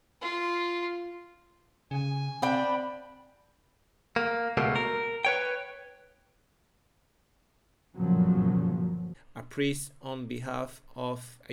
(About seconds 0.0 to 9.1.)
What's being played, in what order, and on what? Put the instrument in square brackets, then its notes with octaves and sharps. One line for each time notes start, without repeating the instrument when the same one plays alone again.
[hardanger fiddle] F4
[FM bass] C#3 [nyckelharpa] G#5
[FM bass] C4 [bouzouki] D4 G5 [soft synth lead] B5
[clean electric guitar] A#3
C#2 B2 A3 A#3
A#4
B4 C#5 G5
[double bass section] G1 F#2 A#2 C#3 F3 F#3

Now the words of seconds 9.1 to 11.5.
a priest on behalf of a